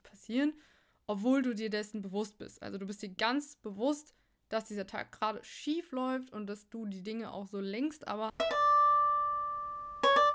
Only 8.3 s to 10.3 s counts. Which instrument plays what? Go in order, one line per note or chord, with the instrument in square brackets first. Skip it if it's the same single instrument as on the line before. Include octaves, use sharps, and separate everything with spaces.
[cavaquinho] E5
D5
C#5
D5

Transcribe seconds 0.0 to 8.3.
passieren, obwohl du dir dessen bewusst bist. Also du bist dir ganz bewusst, dass dieser Tag gerade schief läuft und dass du die Dinge auch so längst, aber